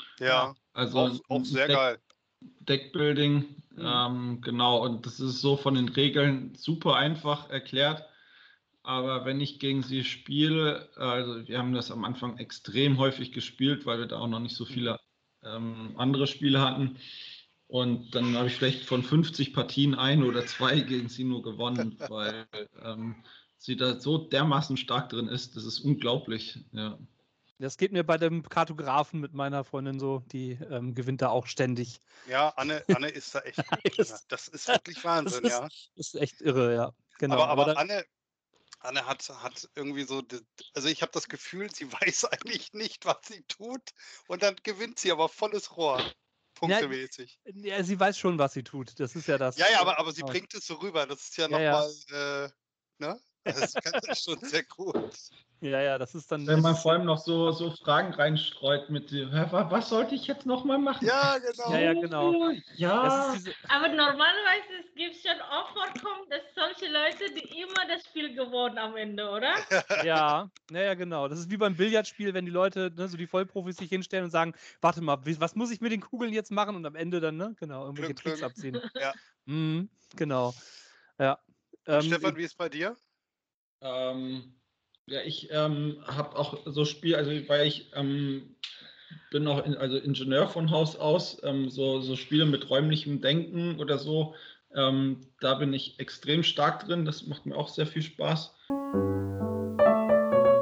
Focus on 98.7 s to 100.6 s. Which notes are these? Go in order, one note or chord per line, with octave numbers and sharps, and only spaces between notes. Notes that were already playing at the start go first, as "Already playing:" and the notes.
Already playing: C#4
G2
A3
D5
A3 E5
D5
B2 C#5
C#5